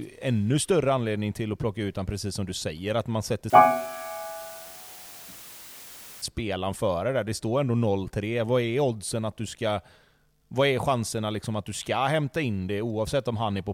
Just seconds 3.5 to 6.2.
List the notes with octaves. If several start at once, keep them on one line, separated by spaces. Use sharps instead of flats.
E5 F#5 G#5 D6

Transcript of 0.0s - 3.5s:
ännu större anledning till att plocka ut honom precis som du säger, att man sätter